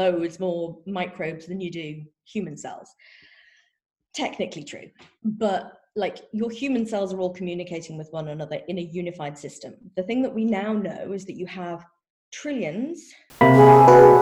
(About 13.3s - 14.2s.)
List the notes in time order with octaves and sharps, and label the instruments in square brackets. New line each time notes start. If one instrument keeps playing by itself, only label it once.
[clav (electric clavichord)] C3 A#3 [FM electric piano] B5
[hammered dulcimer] E3 G#3 D4 [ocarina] G#4
[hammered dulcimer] C#4 E4 A4
[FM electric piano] F#4 B4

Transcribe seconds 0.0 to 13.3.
loads more microbes than you do human cells. Technically true, but like your human cells are all communicating with one another in a unified system. The thing that we now know is that you have trillions